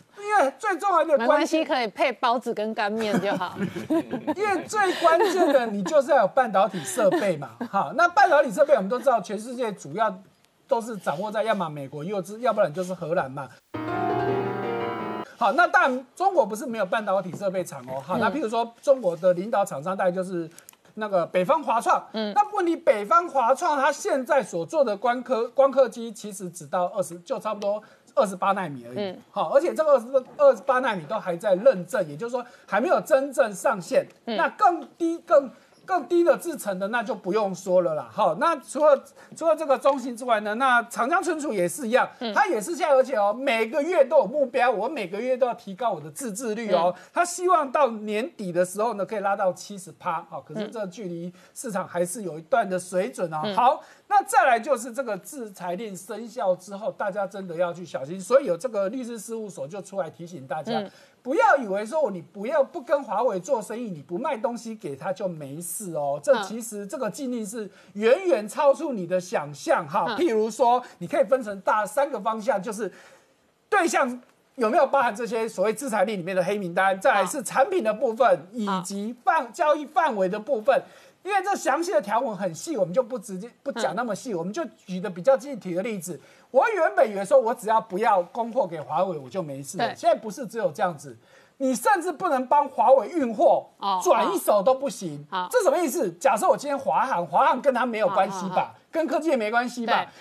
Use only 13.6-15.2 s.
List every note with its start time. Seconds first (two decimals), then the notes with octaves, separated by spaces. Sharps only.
13.74 A#2 D#4
13.88 F4
13.91 F3 G#3 F#4
14.10 B2 G#4
14.19 G4
14.28 G3 A#3 C#4 G#4
14.45 G3
14.63 A#3 D4 F4 A#4
14.80 A2
14.99 F3 G#3